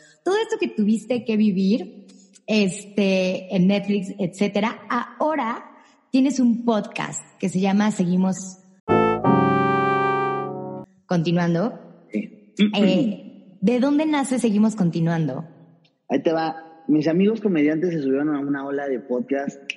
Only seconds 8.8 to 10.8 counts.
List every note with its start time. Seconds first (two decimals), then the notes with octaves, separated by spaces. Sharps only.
8.89 A1 F4 A4 B4
9.24 G#2 C#3 F#3 G4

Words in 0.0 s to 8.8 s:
Todo esto que tuviste que vivir, este, en Netflix, etcétera, ahora tienes un podcast que se llama Seguimos